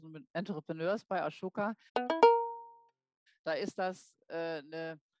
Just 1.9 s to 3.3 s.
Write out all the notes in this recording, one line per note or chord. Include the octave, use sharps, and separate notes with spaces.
B3
E4
A#4